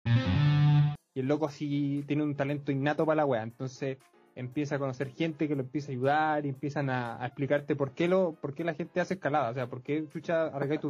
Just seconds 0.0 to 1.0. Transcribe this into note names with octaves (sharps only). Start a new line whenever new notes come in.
A#2
C4
F#2
D3